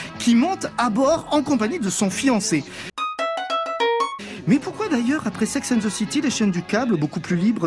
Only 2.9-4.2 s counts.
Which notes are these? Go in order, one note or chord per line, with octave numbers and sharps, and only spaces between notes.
D#6
E5
F#5
E5
E5
A#4
C#6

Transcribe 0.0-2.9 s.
qui monte à bord en compagnie de son fiancé.